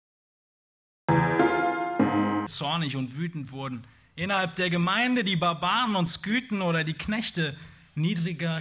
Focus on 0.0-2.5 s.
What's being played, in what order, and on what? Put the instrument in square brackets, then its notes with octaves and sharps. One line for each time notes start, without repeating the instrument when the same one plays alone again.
[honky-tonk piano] E2
F4
G#2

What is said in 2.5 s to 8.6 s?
zornig und wütend wurden, innerhalb der Gemeinde die Barbaren und Sküten oder die Knechte niedriger